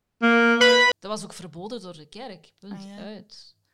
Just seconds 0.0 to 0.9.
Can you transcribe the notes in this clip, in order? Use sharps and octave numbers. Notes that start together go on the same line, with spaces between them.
A#3
B4 B5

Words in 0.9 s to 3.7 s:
Dat was ook verboden door de kerk. Punt Ah, ja. uit.